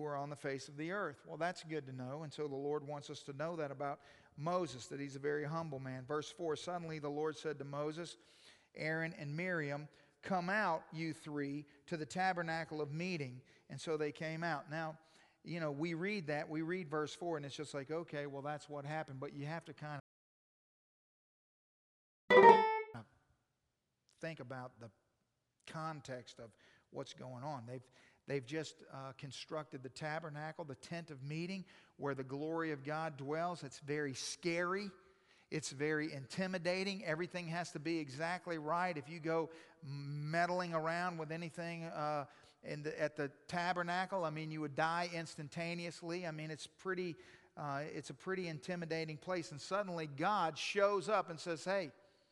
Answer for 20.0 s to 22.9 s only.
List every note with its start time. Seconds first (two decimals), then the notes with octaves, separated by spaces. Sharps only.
22.30 B4
22.37 G4
22.43 A#4
22.49 A4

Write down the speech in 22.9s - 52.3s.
of think about the context of what's going on. They've, they've just uh, constructed the tabernacle, the tent of meeting, where the glory of God dwells. It's very scary. It's very intimidating. Everything has to be exactly right. If you go meddling around with anything uh, the, at the tabernacle, I mean, you would die instantaneously. I mean, it's pretty. Uh, it's a pretty intimidating place. And suddenly God shows up and says, Hey,